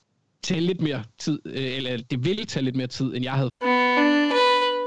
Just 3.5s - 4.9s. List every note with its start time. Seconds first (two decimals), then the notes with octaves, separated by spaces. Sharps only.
3.63 B3
3.97 D4
4.32 B4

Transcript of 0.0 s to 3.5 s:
tage lidt mere tid, øh, eller det vil tage lidt mere tid, end jeg havde